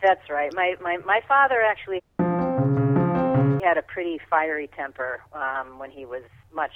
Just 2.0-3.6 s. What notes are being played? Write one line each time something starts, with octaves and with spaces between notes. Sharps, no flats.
F3
C4
C#3
C#3
F3
C4
C#3